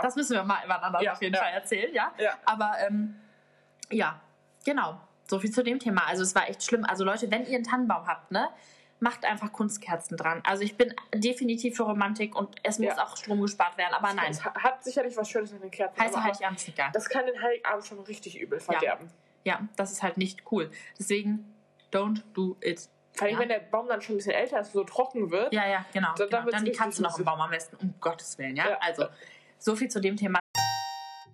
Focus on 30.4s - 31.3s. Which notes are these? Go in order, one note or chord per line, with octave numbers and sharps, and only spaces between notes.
G5 A#5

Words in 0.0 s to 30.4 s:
Das müssen wir mal anders Ja, auf jeden ja. Fall erzählen, ja. Ja. Aber ähm, ja, genau. So viel zu dem Thema. Also es war echt schlimm. Also Leute, wenn ihr einen Tannenbaum habt, ne, macht einfach Kunstkerzen dran. Also ich bin definitiv für Romantik und es muss Ja. auch Strom gespart werden. Aber nein, Es hat sicherlich was Schönes in den Kerzen. heiße aber halt die Abend egal. Das kann den Heiligabend schon richtig übel verderben. Ja, das ist halt nicht cool. Deswegen don't do it. Vor allem, Ja. wenn der Baum dann schon ein bisschen älter ist so trocken wird. Ja, ja, genau. Da- da genau. Dann die Katze noch im. Baum am besten, um Gottes Willen, ja. Ja. Also so viel zu dem Thema.